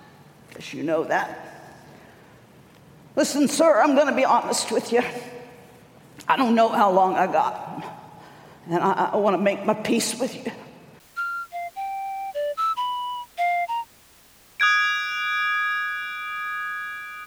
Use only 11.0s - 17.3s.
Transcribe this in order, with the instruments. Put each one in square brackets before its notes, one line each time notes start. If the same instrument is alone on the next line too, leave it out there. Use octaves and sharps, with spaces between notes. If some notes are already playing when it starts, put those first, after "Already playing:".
[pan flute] F6
F5
G5
D5
E6
B5
F5
A#5
[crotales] D#6 F#6 G#6 D7